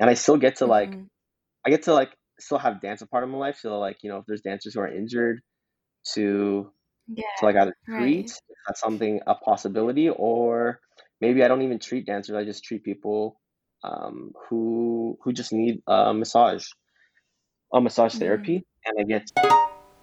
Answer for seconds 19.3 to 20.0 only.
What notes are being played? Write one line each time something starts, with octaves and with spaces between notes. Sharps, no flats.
F#5
G#4
A#5